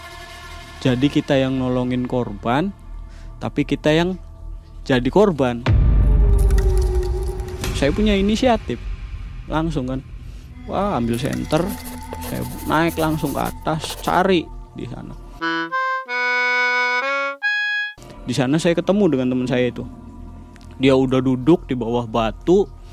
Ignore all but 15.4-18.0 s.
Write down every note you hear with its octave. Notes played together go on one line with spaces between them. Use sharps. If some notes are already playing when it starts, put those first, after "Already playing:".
E3
C5
B3
C#4
G#5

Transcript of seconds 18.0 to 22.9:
Di sana saya ketemu dengan teman saya itu dia udah duduk di bawah batu